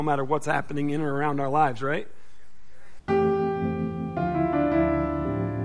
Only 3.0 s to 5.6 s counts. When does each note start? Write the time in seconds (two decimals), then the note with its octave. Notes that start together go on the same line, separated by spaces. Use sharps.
3.08 F2 E3 A3 C4 G4
3.62 F2 E3 A3 C4
4.16 D2 D3 F3 F4
4.34 E4
4.53 D4
4.71 D2 D3 F3 E4
5.25 A2 F3 C4 G4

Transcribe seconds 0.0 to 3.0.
matter what's happening in or around our lives, right?